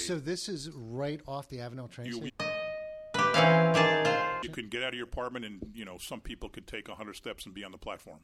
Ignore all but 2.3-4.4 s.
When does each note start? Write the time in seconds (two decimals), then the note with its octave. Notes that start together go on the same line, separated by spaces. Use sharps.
2.40 D#5
3.14 G4 B4
3.34 E3 C4 C#4 F5
3.74 D#3 G4 G#4 A5
4.05 F4 C5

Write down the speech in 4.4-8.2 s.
you can get out of your apartment and, you know, some people could take 100 steps and be on the platform.